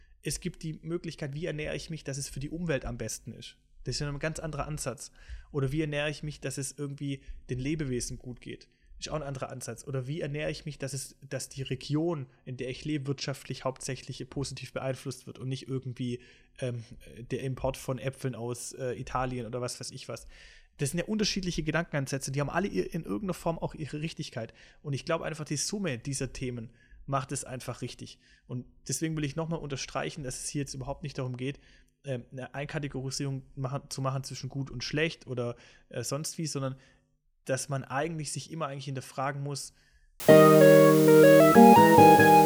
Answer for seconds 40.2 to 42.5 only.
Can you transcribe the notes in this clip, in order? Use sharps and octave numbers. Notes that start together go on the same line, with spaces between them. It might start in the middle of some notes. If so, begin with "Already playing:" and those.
D#3 G3 D#5
C#5
A#4
C#5
E5
G3 A#3 G#5
E3 G#3 A#5
D#3 G3 G#5
D#3 G3 G#5